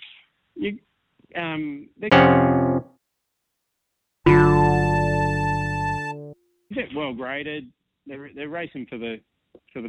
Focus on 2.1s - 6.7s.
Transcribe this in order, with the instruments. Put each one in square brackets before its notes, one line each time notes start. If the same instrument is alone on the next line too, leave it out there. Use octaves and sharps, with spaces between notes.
[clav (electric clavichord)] F2 C3 F3 C#4 F#5
[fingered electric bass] G1 F#3 [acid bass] D3 [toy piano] F4 [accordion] A5